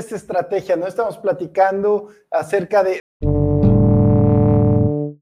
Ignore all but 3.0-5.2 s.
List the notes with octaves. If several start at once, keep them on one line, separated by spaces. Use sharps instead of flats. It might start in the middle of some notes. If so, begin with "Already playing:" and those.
F#1 D3
F1 A2 G3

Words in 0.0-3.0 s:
esta estrategia, ¿no? Estamos platicando acerca de,